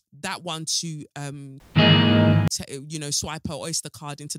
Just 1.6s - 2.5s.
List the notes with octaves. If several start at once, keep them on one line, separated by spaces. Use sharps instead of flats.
G#2 D#3 E3 A#3 G#4 D#5